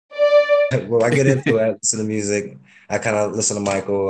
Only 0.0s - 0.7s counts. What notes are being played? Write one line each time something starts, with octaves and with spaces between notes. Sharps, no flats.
D5